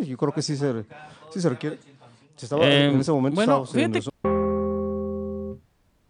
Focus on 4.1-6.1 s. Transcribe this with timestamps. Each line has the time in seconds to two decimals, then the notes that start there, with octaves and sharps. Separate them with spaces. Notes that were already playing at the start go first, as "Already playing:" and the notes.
4.24 E2 G#3 G4 C5 C#6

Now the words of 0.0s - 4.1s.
Yo creo que sí se, sí se requiere. Se estaba, Eh, en ese momento bueno, fíjate eso.